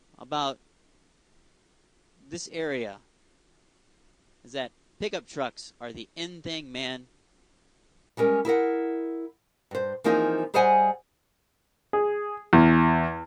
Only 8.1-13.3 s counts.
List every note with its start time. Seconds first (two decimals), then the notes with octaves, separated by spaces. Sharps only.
8.17 G3 G#3 C#4 A#4
8.45 E4 G#4 A#4 F#5
9.71 G2 C5
10.04 E3 F3 A#3 C4 D#4 G#4
10.54 G3 G#4 C5 D#5 F#5 G#5
11.93 G#4
12.53 E2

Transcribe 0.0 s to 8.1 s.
about this area, is that pickup trucks are the in thing, man.